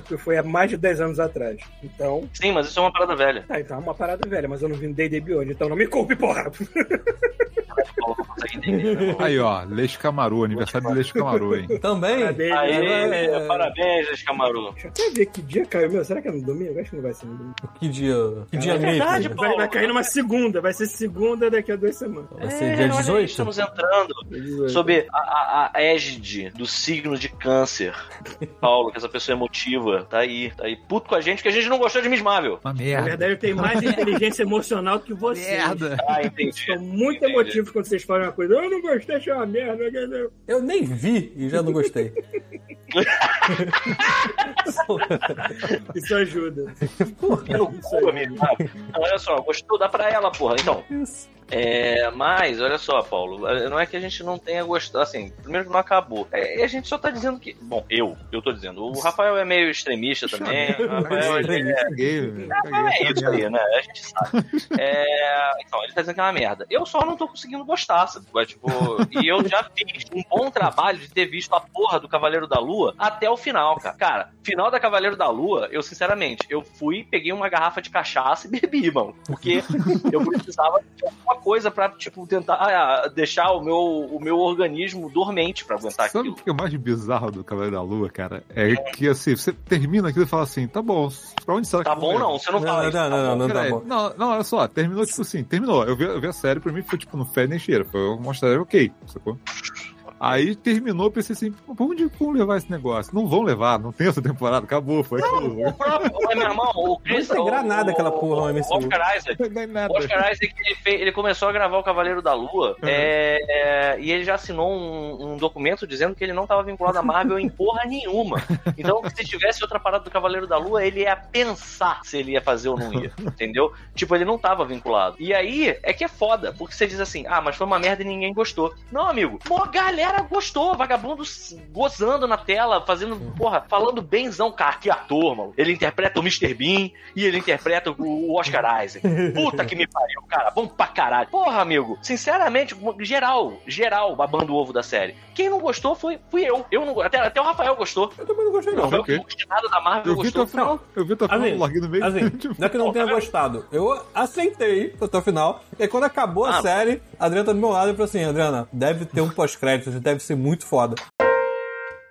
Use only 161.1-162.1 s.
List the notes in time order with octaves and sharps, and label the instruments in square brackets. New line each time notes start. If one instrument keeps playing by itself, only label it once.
[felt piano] A#4 C5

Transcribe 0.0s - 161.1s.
porque foi há mais de 10 anos atrás. Então, Sim, mas isso é uma parada velha. tá, então é uma parada velha, mas eu não vi um D&D Beyond, então não me culpe, porra! Né? Aí, ó, Leite Camaru, aniversário do Leite Camaru, hein? Também? Parabéns, Agora Aê, é- parabéns, Luiz Camaru. Deixa eu até ver que dia caiu meu. Será que é no domingo? Acho que não vai ser no domingo. Que dia. Que dia É verdade, mesmo? Vai, vai cair numa segunda, vai ser segunda daqui a duas semanas. Vai ser É, dia olha aí, 18? Estamos entrando sob a, a, a égide do signo de câncer. Paulo, que essa pessoa emotiva, tá aí, tá aí puto com a gente, que a gente não gostou de Miss Marvel. Uma Na merda. verdade, eu tenho mais inteligência emocional que vocês. Merda. Ah, entendi. São muito Entendi. emotivos quando vocês falam uma coisa. Eu não gostei, achei uma merda. Eu nem vi e já não gostei. Isso ajuda. No cu, amigo. Ah, não, olha só, gostou, dá pra ela, porra. Então, Isso. É, mas, olha só, Paulo, é, não é que a gente não tenha gostado, assim, primeiro que não acabou. É, a gente só tá dizendo que, bom, eu, eu tô dizendo, o Rafael é meio extremista também, o Rafael, é. É Caguei, isso aí, né? A gente sabe. É, então, ele tá dizendo que é uma merda. Eu só não tô conseguindo gostar, sabe? Tipo, e eu já fiz um bom trabalho de ter visto a porra do Cavaleiro da Lua até o final, cara. Cara, final da Cavaleiro da Lua, eu sinceramente, eu fui, peguei uma garrafa de cachaça e bebi, mano. Porque eu precisava de alguma coisa pra, tipo, tentar ah, deixar o meu, o meu organismo dormente pra aguentar Sabe aquilo. o que é mais bizarro do Cavaleiro da Lua, cara? É que assim, você termina aquilo e fala assim, tá bom, pra onde será que Tá eu vou bom não, você não, Não, fala não, isso. não, tá não, não, tá Peraí, bom. não, não, olha só, terminou tipo assim, terminou. Eu vi, eu vi a série, pra mim foi tipo, no fé nem cheira, foi uma série ok, sacou? Aí terminou, eu pensei assim, pra onde vão levar esse negócio? Não vão levar, não tem essa temporada, acabou, foi aquilo. O próprio, meu irmão, o Chris... Não o- nada aquela porra no o MCU. Oscar Isaac, Não tem nada. O Oscar Isaac ele, fez- ele começou a gravar o Cavaleiro da Lua é, é, e ele já assinou um, um documento dizendo que ele não estava vinculado à Marvel em porra nenhuma. Então, se tivesse outra parada do Cavaleiro da Lua, ele ia pensar se ele ia fazer ou não ia. Entendeu? Tipo, ele não estava vinculado. E aí é que é foda, porque você diz assim: ah, mas foi uma merda e ninguém gostou. Não, amigo, mó galera gostou. Vagabundo gozando na tela, fazendo, porra, falando benzão. Cara, que ator, mano. Ele interpreta o Mr. Bean e ele interpreta o Oscar Isaac. Puta que me pariu, cara. Bom pra caralho. Porra, amigo. Sinceramente, geral, geral, babando o ovo da série. Quem não gostou foi fui eu. Eu não, até, até o Rafael gostou. Eu também não gostei, não. Não, eu ok. não gostei nada da Marvel, Eu vi gostou. o final, eu vi o final, Assim, larguei no meio. assim, tipo, não é que eu não tenha gostado. Eu aceitei até o final. E aí, quando acabou a Ah, série, a Adriana tá do meu lado e falou assim: Adriana, deve ter um pós-crédito, deve ser muito foda.